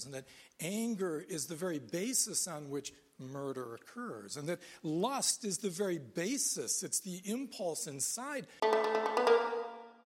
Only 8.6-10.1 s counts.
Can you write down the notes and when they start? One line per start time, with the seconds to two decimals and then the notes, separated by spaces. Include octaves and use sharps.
8.62 A3
8.73 A3
8.84 A3
8.95 A3
9.06 A3
9.17 B3
9.27 A#3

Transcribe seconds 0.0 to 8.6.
and that anger is the very basis on which murder occurs, and that lust is the very basis, it's the impulse inside